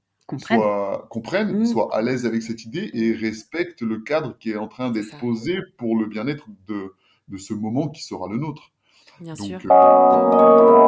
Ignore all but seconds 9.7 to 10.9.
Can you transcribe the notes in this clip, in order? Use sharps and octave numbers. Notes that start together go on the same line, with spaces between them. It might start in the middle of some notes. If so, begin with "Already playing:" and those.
Already playing: F#3 C#4 D#5
B2
F#3 A#3 C#4
D#5
D#3 C#5
E4
G#3 B3 D#4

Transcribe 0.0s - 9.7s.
comprennent, soient, comprennent mmh. soient à l'aise avec cette idée et respectent le cadre qui est en train d'être posé pour le bien-être de, de ce moment qui sera le nôtre. Bien Donc, sûr.